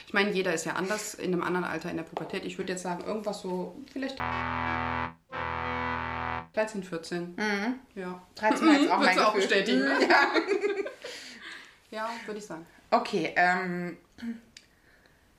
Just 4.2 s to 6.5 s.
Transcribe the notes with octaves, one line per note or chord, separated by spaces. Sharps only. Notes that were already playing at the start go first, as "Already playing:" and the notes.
Already playing: E2 B2
F#4
E4
E2 B2 C4
B3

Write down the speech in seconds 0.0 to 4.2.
ich meine, jeder ist ja anders in einem anderen Alter in der Pubertät. Ich würde jetzt sagen, irgendwas so, vielleicht